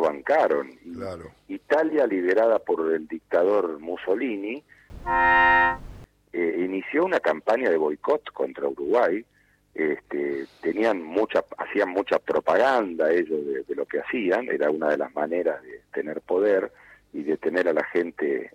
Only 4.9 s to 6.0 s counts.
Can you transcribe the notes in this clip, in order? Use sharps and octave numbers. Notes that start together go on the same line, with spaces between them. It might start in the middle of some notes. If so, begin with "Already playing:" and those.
C4 F4 A#5